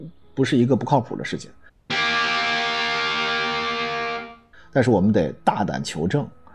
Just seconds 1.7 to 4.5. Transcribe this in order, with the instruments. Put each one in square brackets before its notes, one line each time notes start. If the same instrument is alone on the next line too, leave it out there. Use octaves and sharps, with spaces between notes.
[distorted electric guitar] A#3 G4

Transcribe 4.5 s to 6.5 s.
但是我们得大胆求证，